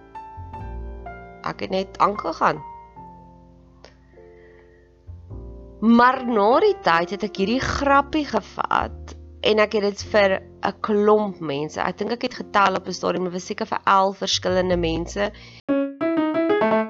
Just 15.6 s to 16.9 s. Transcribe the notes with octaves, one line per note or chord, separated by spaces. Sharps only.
C#4
E4
D#4
E4
G#4
A3
A3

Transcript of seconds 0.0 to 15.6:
Ek het net aangegaan. Maar na die tyd het ek hierdie grappie gevat en ek het dit vir 'n klomp mense. Ek dink ek het getel op 'n stadium, dit was seker vir 11 verskillende mense,